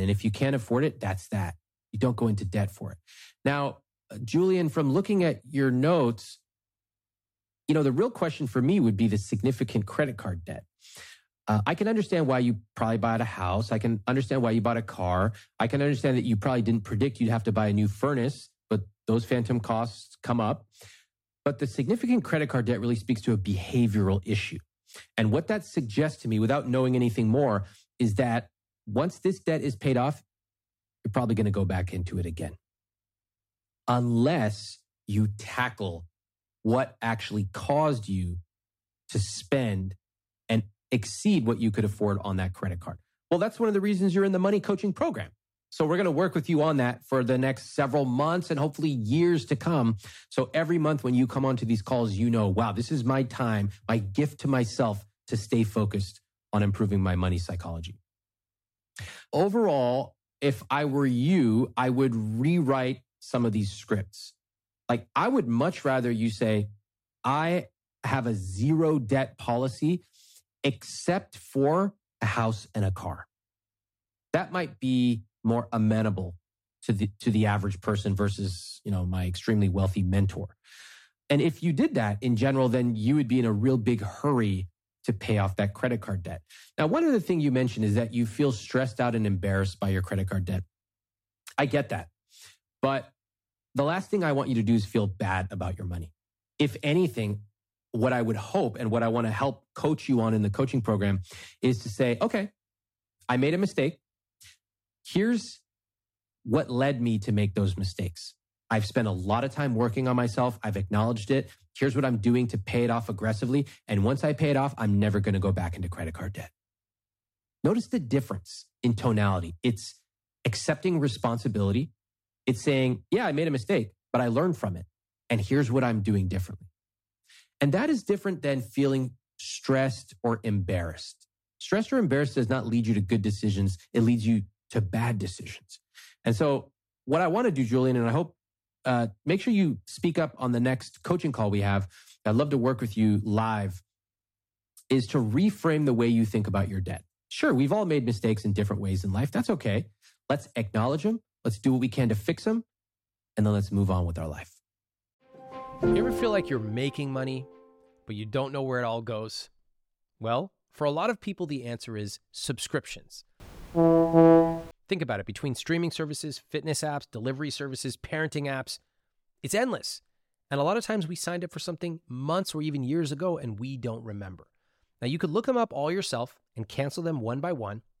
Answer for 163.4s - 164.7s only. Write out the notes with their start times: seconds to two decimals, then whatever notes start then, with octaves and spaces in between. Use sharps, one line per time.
163.76 E3
164.14 E3